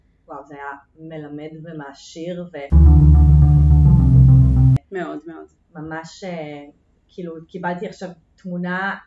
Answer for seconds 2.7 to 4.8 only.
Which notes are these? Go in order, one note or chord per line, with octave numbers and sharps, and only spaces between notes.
D2 E3
D3
D2
D3
D2
D3
D2
D3
C2 F3
C3
C2
C3
C2
C3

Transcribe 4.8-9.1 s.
מאוד מאוד. ממש, אה, כאילו, קיבלתי עכשיו תמונה,